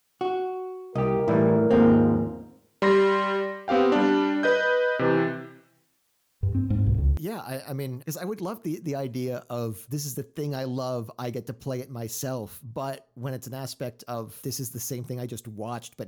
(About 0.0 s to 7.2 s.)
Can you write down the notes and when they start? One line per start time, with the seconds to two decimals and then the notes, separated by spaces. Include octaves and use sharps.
0.21 F#4
0.95 C2 G4 A#4 D#5
1.28 A2 E3 G3 E4
1.71 D#2 G#2 F3 A#3 C4
2.82 G3 C6 A#6
3.68 B3 C4 G4 F5 G5
3.92 G3 D4
4.43 B4 D#5 G6
4.99 C3 E3
6.43 G2
6.55 C4
6.70 G#2
6.86 B1
6.98 C#2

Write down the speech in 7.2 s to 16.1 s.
Yeah, I, I mean, because I would love the the idea of this is the thing I love. I get to play it myself. But when it's an aspect of this is the same thing I just watched, but